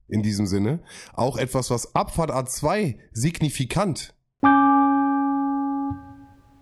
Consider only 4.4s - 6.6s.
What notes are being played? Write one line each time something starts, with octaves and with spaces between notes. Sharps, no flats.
C#4 G#5 D6 G6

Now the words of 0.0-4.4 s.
In diesem Sinne. Auch etwas, was Abfahrt A2 signifikant,